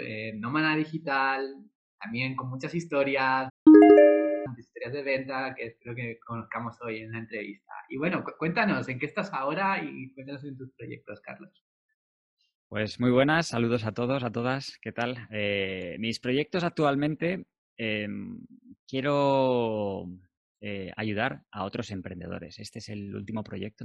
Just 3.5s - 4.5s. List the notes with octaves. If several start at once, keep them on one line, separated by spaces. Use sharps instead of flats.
D#4
G#4
F5
G#4
D5